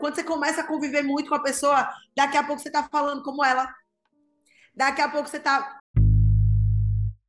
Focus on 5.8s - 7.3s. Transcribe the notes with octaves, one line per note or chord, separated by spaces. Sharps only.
G#1